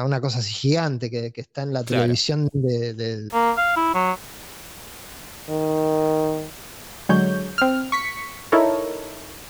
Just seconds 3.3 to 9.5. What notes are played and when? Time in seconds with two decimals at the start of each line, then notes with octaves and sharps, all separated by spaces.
3.34 A#3
3.57 F5
3.77 E4
3.95 F#3
5.50 D#3
7.09 D3 F#3 G#3 C#5 G6
7.58 C4 F6
7.92 C#6 B6 C#7
8.52 D#4 E4 A4 A#4 C#5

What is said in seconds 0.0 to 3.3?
una cosa así gigante que, que está en la Claro. televisión de, de-